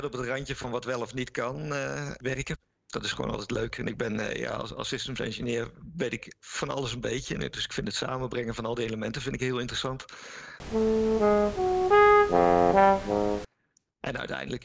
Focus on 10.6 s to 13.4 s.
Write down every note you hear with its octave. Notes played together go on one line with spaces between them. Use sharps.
A3
G#3
F#4
G#4
F2
G3
G#2